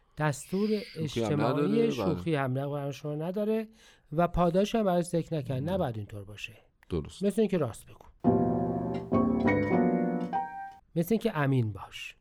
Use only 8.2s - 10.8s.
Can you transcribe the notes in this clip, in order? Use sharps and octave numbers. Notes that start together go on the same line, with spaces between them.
A1 D#2 B2 F3
D#1 A#1 C4 C#6
G#1 D2 B4 A#6 C#7
F3 F#3 A#3 B3 D4 D5
G5 A#5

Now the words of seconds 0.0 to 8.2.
دستور نداره، اجتماعی بله. شوخی هم برای شما نداره و پاداش هم برای ذکر نکن نه باید اینطور باشه. درست. مثل اینکه راست بگو.